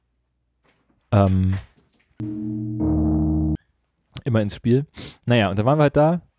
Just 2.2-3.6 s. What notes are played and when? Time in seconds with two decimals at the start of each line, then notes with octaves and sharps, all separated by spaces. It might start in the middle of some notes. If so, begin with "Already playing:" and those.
Already playing: A#2 A3 D#4
2.80 D#2 D#3 A3 D#4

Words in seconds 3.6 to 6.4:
immer ins Spiel. Naja, und dann waren wir halt da.